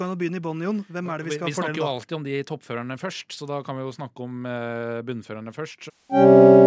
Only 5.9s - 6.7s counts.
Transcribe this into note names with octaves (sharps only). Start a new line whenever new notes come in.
C3 G3 C#4 G5